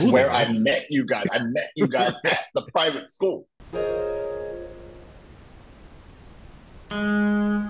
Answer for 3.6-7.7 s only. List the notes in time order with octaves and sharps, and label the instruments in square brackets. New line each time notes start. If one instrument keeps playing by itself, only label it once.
[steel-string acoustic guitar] F4 G#4 A#4 C5 C#5 D#5
[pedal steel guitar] G#3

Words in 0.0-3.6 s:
That's where. I met you guys. I met you guys at the private school.